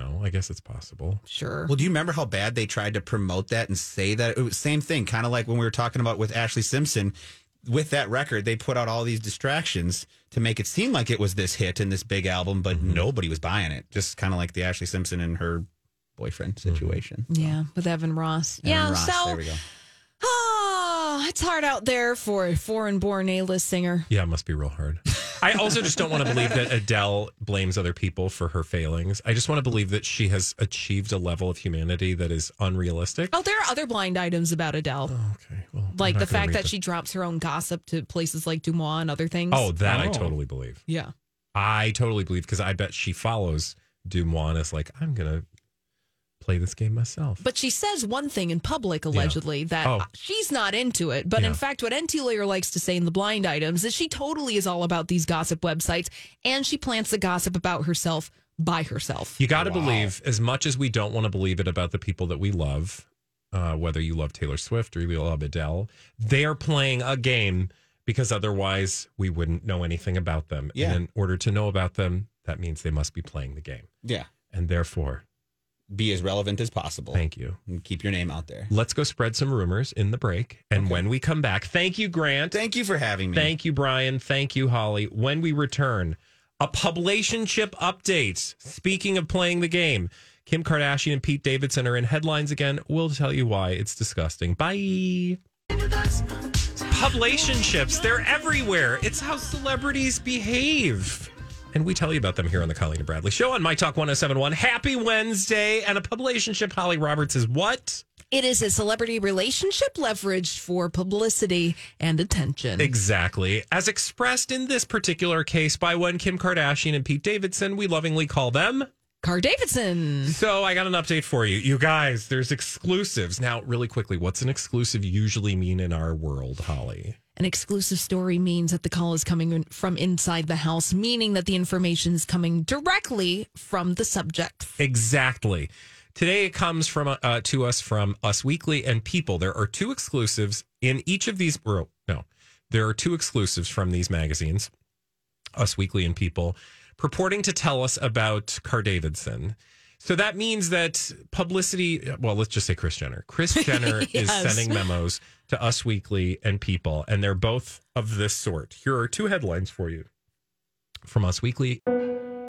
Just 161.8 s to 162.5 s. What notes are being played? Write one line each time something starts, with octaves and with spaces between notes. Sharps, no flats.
B3